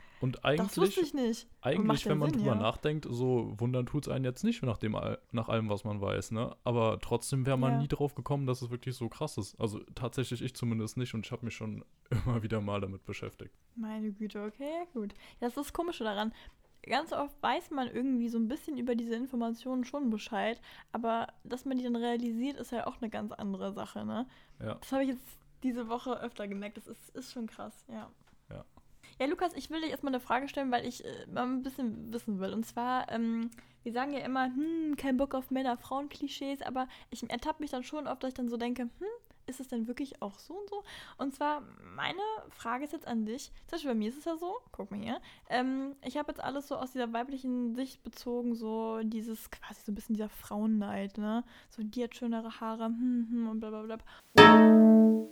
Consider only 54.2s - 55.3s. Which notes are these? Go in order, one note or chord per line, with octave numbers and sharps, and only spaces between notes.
A3 D#4 A4 C#5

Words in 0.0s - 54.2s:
und eigentlich, das wusste ich nicht. eigentlich wenn man Sinn, drüber ja. nachdenkt, so wundern tut es einen jetzt nicht nach, dem, nach allem, was man weiß, ne? Aber trotzdem wäre man Ja. nie drauf gekommen, dass es wirklich so krass ist. Also tatsächlich ich zumindest nicht und ich habe mich schon immer wieder mal damit beschäftigt. Meine Güte, okay, gut. Ja, das ist das Komische daran. Ganz oft weiß man irgendwie so ein bisschen über diese Informationen schon Bescheid, aber dass man die dann realisiert, ist ja auch eine ganz andere Sache, ne? Ja. Das habe ich jetzt diese Woche öfter gemerkt. Das ist, ist schon krass, ja. Ja. Ja, Lukas, ich will dir erstmal eine Frage stellen, weil ich äh, mal ein bisschen wissen will. Und zwar, ähm, wir sagen ja immer, hm, kein Bock auf Männer-Frauen-Klischees, aber ich ertappe mich dann schon oft, dass ich dann so denke, hm, ist es denn wirklich auch so und so? Und zwar, meine Frage ist jetzt an dich. Zum Beispiel bei mir ist es ja so, guck mal hier, ähm, ich habe jetzt alles so aus dieser weiblichen Sicht bezogen, so dieses quasi so ein bisschen dieser Frauenneid, ne? So, die hat schönere Haare, hm, hm, und bla bla bla.